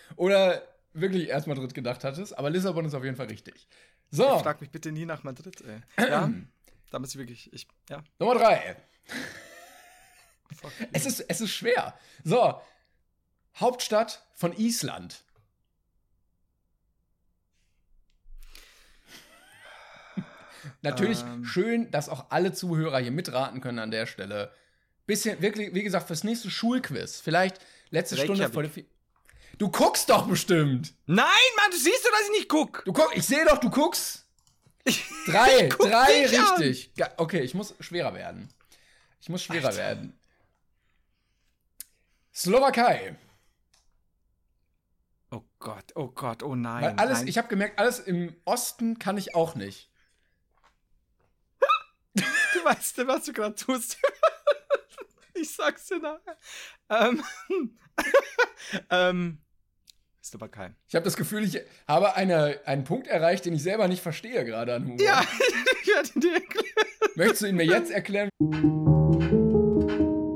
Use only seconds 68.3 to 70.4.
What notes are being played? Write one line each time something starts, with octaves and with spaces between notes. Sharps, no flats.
D#3
D#3
D#2
E3
A3
G#4
D#4
D#4